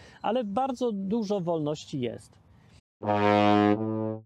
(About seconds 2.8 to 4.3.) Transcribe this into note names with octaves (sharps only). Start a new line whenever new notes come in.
G#2
A2